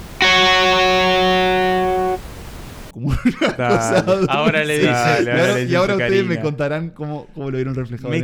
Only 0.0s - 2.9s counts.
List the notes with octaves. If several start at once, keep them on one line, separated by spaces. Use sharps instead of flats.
F#4 C#5